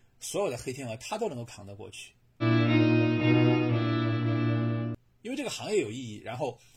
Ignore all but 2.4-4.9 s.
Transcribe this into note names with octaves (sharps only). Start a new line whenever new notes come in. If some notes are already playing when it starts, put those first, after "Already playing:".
Already playing: A#2 D4 E4
D#4 F4
B2 D#4 F4
A#2 D4 E4
D4 E4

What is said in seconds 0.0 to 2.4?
所有的黑天鹅，它都能够扛得过去，